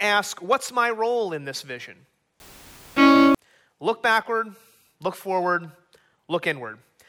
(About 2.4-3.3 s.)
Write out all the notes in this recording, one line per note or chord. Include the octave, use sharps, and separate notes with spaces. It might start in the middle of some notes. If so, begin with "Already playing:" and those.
C#4 E4 D5 D#5